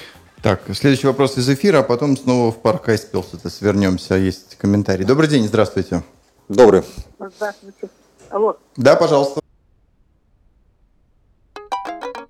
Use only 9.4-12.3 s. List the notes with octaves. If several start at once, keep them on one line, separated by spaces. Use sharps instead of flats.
G#4
G5 B5
G#3 E4 F5
C#4 A#4 B4
A#3 C#4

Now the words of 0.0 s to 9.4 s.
Так, следующий вопрос из эфира, а потом снова в парк Айспилс свернемся. Есть комментарий. Добрый день, здравствуйте. Добрый. Здравствуйте. Алло. Да, пожалуйста,